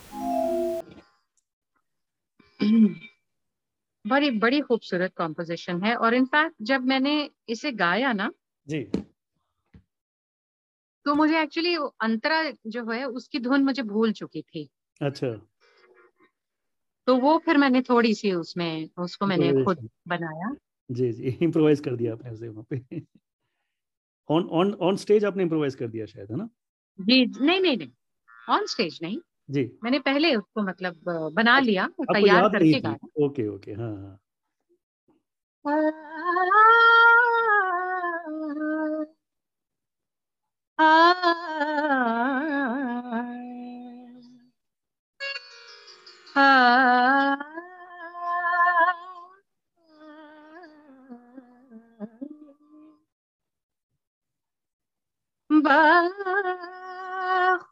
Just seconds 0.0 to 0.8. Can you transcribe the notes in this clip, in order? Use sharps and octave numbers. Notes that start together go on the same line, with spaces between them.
G#3 C4 E4 G#5
F5
E5
B3 F4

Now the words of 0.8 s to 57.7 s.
बड़ी बड़ी खूबसूरत कॉम्पोजिशन है और इनफैक्ट जब मैंने इसे गाया ना जी। तो मुझे एक्चुअली अंतरा जो है उसकी धुन मुझे भूल चुकी थी। अच्छा। तो वो फिर मैंने थोड़ी सी उसमें उसको मैंने खुद बनाया। जी जी इम्प्रोवाइज कर दिया आपने उसे वहाँ पे। ऑन ऑन ऑन स्टेज आपने इम्प्रोवाइज कर दिया शायद है ना? जी नहीं नहीं नहीं ऑन स्टेज नहीं। जी। मैंने पहले उसको मतलब बना अच्छा, लिया तैयार करके गाया। ओके ओके हाँ हाँ।